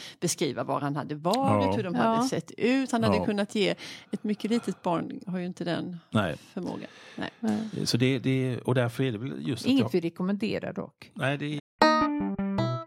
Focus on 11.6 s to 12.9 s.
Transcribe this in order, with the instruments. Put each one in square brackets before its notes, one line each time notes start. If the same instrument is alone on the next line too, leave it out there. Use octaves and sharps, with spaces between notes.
[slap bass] A#3 [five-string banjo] D#4
[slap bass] D4
G3
G3
[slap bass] B2 [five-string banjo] E4